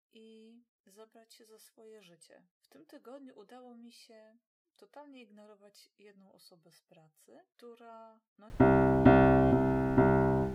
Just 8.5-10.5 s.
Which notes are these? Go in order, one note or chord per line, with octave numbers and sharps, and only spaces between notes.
C2
C2
C2
C2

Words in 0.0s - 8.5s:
i zabrać się za swoje życie. W tym tygodniu udało mi się totalnie ignorować jedną osobę z pracy, która no